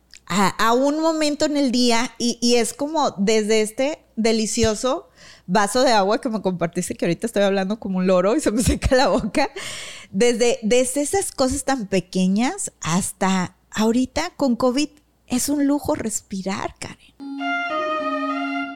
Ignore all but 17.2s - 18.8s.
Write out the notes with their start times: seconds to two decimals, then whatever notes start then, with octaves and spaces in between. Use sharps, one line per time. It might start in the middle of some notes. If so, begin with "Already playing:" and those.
Already playing: C#4
17.40 F5
17.70 D#4 D#5
17.79 F4
17.89 D#4
18.00 C#4
18.30 F5